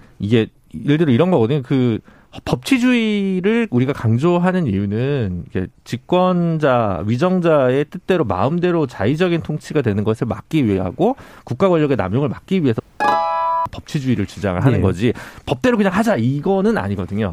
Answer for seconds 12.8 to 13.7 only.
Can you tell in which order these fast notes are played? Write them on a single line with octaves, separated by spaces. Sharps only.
G#5 D6 B5 E5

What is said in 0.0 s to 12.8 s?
이게 예를 들어 이런 거거든요. 그 법치주의를 우리가 강조하는 이유는 집권자 위정자의 뜻대로 마음대로 자의적인 통치가 되는 것을 막기 위하고 국가 권력의 남용을 막기 위해서